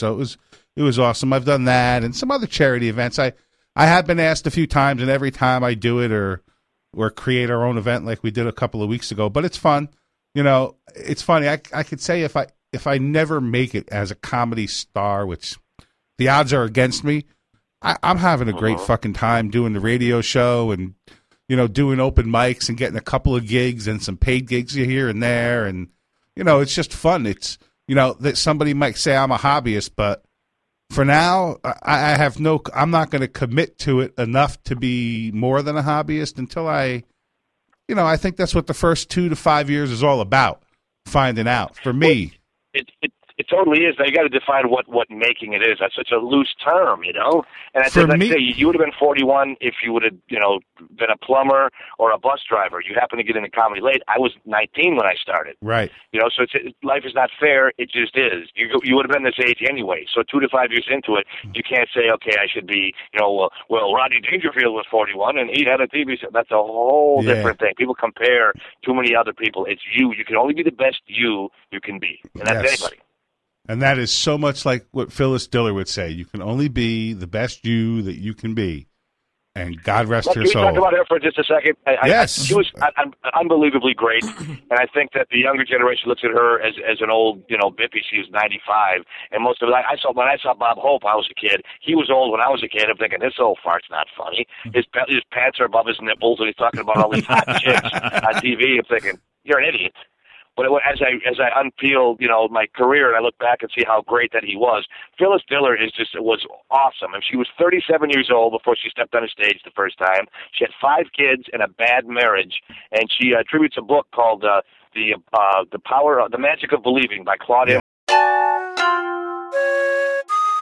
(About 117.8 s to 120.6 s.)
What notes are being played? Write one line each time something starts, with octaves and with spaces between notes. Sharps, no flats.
F#4 D5 G#5 A5
F4 G5 E6
C#5
D#6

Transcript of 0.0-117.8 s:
So it was it was awesome. I've done that and some other charity events. I I have been asked a few times, and every time I do it or or create our own event like we did a couple of weeks ago. But it's fun. You know, it's funny. I I could say if I if I never make it as a comedy star, which the odds are against me, I, I'm having a great uh-huh. fucking time doing the radio show and you know doing open mics and getting a couple of gigs and some paid gigs here and there, and you know it's just fun. It's you know that somebody might say I'm a hobbyist, but for now I, I have no. I'm not going to commit to it enough to be more than a hobbyist until I, you know, I think that's what the first two to five years is all about. Finding out for me. It, it, it totally is. Now you got to define what what making it is. That's such a loose term, you know. And I said, like me- say, you would have been 41 if you would have, you know, been a plumber or a bus driver. You happen to get into comedy late. I was 19 when I started. Right. You know, so it's, it, life is not fair. It just is. You go- you would have been this age anyway. So two to five years into it, you can't say, okay, I should be. You know, well, well Rodney Dangerfield was 41 and he had a TV show. That's a whole Yeah. different thing. People compare too many other people. It's you. You can only be the best you you can be, and that's Yes. anybody. And that is so much like what Phyllis Diller would say. You can only be the best you that you can be. and God rest Look, her can we soul. talk about her for just a second? I, I- Yes. she was un- un- unbelievably great, and I think that the younger generation looks at her as as an old, you know, bippy. She was ninety five, and most of it. I saw when I saw Bob Hope, I was a kid. He was old when I was a kid. I'm thinking this old fart's not funny. His his pants are above his nipples, and he's talking about all these hot chicks on TV. I'm thinking you're an idiot. But it, as I as I unpeel, you know, my career and I look back and see how great that he was, Phyllis Diller is just was awesome. And she was 37 years old before she stepped on a stage the first time. She had five kids and a bad marriage, and she uh, attributes a book called uh, the uh, the power of the magic of believing by Claude M.